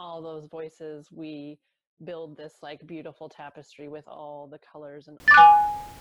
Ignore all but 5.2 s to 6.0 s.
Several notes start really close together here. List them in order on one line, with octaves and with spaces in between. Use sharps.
A6 D6 F#6 G#5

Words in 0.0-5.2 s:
all those voices, we build this like beautiful tapestry with all the colors and